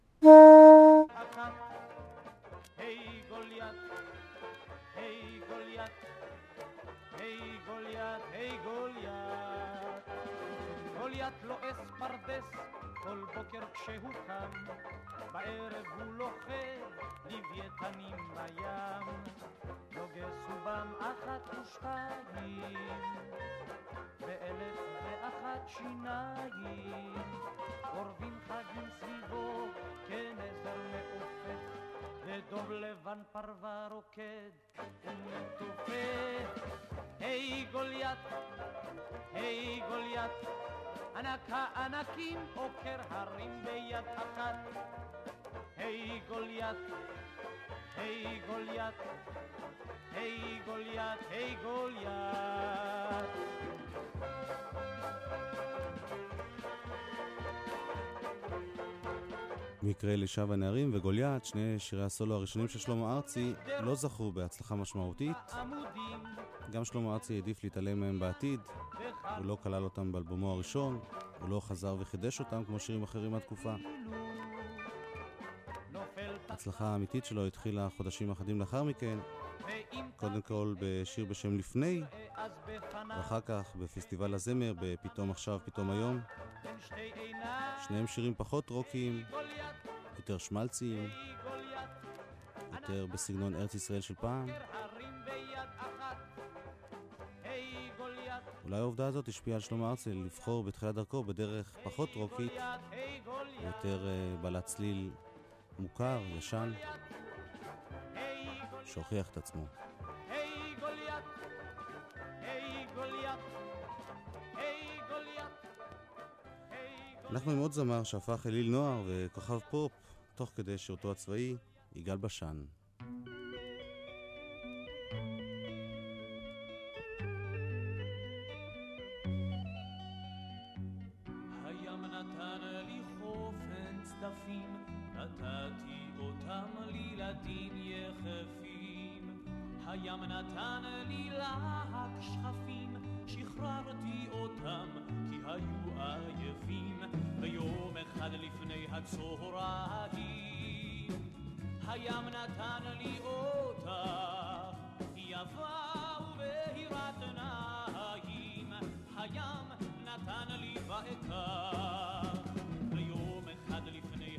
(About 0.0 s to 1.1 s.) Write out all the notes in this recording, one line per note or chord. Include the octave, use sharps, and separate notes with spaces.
D#4